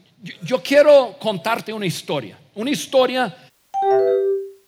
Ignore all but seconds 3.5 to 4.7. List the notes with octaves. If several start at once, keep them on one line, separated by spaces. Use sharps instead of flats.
G5
G4
E5
B4
G4